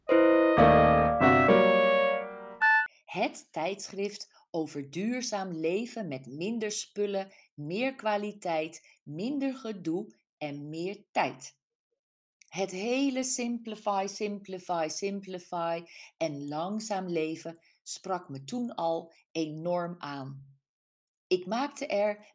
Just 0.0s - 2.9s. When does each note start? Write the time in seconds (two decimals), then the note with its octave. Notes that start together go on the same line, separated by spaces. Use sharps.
0.09 E4 B4 C5 D#5
0.57 D#1 D#3 A3 D5 F5 D6
1.21 G1 C3 F#4 E5
1.48 F#3 G3 A#3 C#5
2.62 A5 F#6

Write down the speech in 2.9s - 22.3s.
Het tijdschrift over duurzaam leven met minder spullen, meer kwaliteit, minder gedoe en meer tijd. Het hele simplify, simplify, simplify en langzaam leven sprak me toen al enorm aan. Ik maakte er